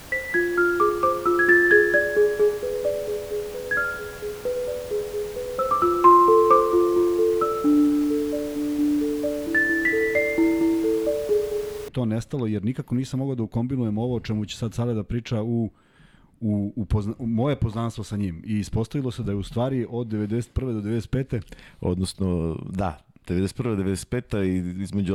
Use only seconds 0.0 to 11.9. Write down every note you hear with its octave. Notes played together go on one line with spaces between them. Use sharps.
C5 B6
F4 G#6
F4 F6
G#4 D6
C5 D6
F4 E6
G#6
F4 A6
G#4 G#6
D5 G#6
G#4
G#4
B4
D5
G#4
G#4
B4
G#6
D5 F6
G#4
G#4
B4
D5
G#4
G#4
B4
C5 E6
D6
F4 E6
F4 C6
A4
C5 D6
F4
F4
A4
D5 E6
D4
D4
A4
D5
D4
D4
A4
D5
E4
A6
E4
B6
A4
D5 C7
E4
E4
A4
D5
G#4
G#4